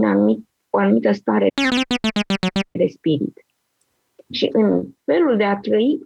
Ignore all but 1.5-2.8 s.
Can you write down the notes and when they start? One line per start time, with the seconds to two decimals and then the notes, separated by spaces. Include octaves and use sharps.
1.58 C#4
1.65 C4
1.72 B3
1.77 C4
1.91 B3
2.04 A3
2.16 G#3
2.30 G3
2.43 F#3
2.56 G3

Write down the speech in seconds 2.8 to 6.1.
de spirit. Și în felul de a trăi